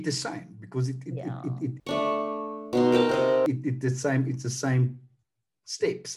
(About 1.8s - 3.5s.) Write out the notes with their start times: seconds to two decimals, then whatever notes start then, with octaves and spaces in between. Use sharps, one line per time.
1.86 A3 D4 C#6
2.73 B2 D#4 C6
2.92 A#4 D#5 G5 A5
3.09 C3 C4 D#5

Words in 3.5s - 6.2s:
it, it, the same it's the same steps